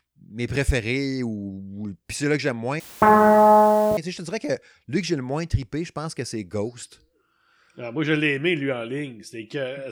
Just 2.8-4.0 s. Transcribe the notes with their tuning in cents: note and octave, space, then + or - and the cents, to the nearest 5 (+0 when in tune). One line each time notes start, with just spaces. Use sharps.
G#3 +35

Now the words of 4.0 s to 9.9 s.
Tu sais, je te dirais que lui que j'ai le moins tripé, je pense que c'est Ghost. Ah, moi, je l'ai aimé, lui, en ligne. C'était que.